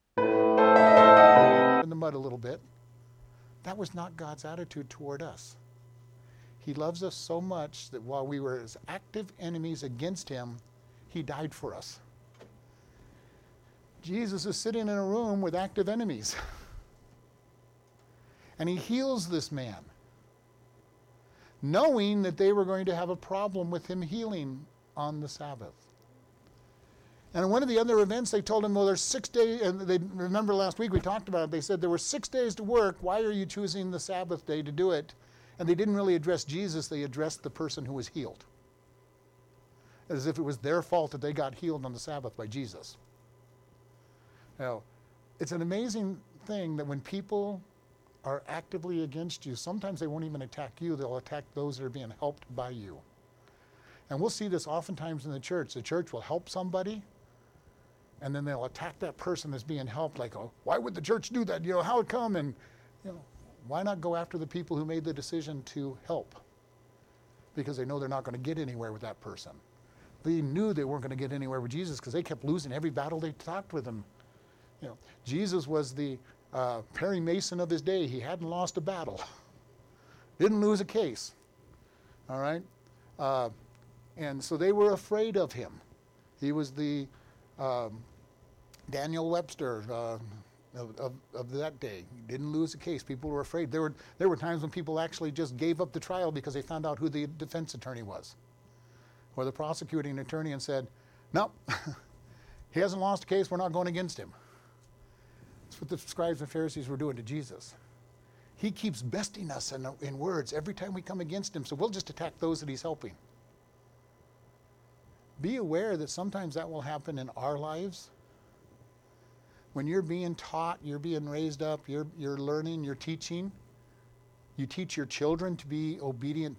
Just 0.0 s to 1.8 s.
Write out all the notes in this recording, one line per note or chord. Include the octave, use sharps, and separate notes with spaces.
A2 B4
A4 C5
E5
D#5
A2 A4 C5
D#5 F#5
C3 B4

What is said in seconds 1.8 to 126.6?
in the mud a little bit. That was not God's attitude toward us. He loves us so much that while we were as active enemies against Him, He died for us. Jesus is sitting in a room with active enemies. and he heals this man, knowing that they were going to have a problem with him healing on the Sabbath. And in one of the other events, they told him, well, there's six days, and they remember last week we talked about it. They said there were six days to work. Why are you choosing the Sabbath day to do it? And they didn't really address Jesus, they addressed the person who was healed. As if it was their fault that they got healed on the Sabbath by Jesus. Now, it's an amazing thing that when people are actively against you, sometimes they won't even attack you, they'll attack those that are being helped by you. And we'll see this oftentimes in the church. The church will help somebody, and then they'll attack that person that's being helped, like, oh, why would the church do that? You know, how it come? And, you know, why not go after the people who made the decision to help? Because they know they're not going to get anywhere with that person. They knew they weren't going to get anywhere with Jesus because they kept losing every battle they talked with him you know, Jesus was the uh, Perry Mason of his day. He hadn't lost a battle, didn't lose a case. All right? Uh, and so they were afraid of him. He was the um, Daniel Webster uh, of, of, of, that day. He didn't lose a case. People were afraid. There were, there were times when people actually just gave up the trial because they found out who the defense attorney was or the prosecuting attorney and said, no, he hasn't lost a case. We're not going against him. What the scribes and Pharisees were doing to Jesus. He keeps besting us in, in words every time we come against him, so we'll just attack those that he's helping. Be aware that sometimes that will happen in our lives. When you're being taught, you're being raised up, you're, you're learning, you're teaching, you teach your children to be obedient